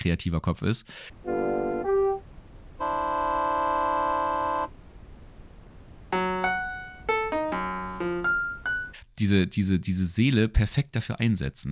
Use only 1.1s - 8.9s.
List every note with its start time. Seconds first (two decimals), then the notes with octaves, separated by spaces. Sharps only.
1.26 D3 G3 A#3 B3 F4
1.84 G4
2.80 D4 E4 C5
6.12 F#3
6.44 F#5
7.09 A4
7.32 D#4
7.52 F#2
8.00 F3
8.24 F6
8.66 F#6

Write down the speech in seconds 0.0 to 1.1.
kreativer Kopf ist,